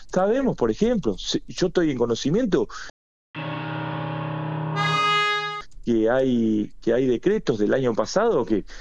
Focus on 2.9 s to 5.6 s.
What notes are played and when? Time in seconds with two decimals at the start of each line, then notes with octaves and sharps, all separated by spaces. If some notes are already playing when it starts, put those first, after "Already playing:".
3.36 D#3 C#4
4.75 G#4